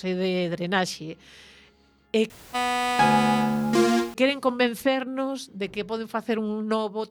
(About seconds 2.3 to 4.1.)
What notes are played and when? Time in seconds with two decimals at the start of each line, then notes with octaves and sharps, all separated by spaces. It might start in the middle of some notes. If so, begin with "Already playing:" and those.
2.54 B3
2.99 D2 G#5
3.73 A#3 F4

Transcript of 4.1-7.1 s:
queren convencernos de que poden facer un novo